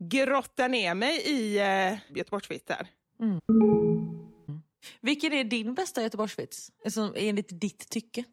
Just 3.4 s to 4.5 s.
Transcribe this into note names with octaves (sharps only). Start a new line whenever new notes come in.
A3
G#4
E3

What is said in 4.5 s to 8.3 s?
Vilken är din bästa Göteborgsvits? Som, enligt ditt tycke?